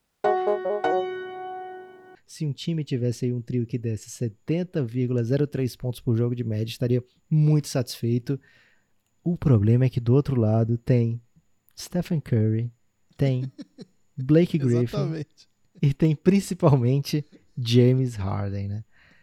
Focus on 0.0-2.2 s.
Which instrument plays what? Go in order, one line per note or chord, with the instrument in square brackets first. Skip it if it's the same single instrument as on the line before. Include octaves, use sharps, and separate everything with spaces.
[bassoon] G#3 [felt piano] F#4 F#5
[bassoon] G#3
F#3
G#3
[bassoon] D#3 [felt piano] F#4 F#5
[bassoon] F#3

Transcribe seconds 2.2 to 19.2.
Se um time tivesse aí um trio que desse 70,03 pontos por jogo de média, estaria muito satisfeito. O problema é que do outro lado tem Stephen Curry, tem Blake Griffin e tem principalmente James Harden, né?